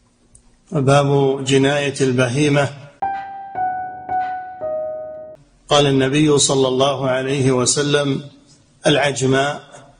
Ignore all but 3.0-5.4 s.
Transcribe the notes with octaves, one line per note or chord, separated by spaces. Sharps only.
G5
F#5
F#5
D#5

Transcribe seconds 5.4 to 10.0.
قال النبي صلى الله عليه وسلم العجماء